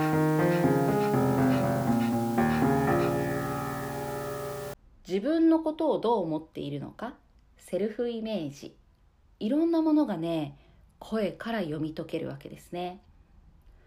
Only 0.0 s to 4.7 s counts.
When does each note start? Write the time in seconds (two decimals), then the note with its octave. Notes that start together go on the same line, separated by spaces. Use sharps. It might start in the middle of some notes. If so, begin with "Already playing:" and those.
Already playing: D#3
0.13 D#3
0.39 F3
0.64 C#3
0.88 G#3
1.14 F1
1.38 G#1
1.63 G#1
1.87 A#2
2.12 A#2
2.38 D#2
2.62 C#3
2.87 A#1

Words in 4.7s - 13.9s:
自分のことをどう思っているのかセルフイメージいろんなものがね声から読み解けるわけですね。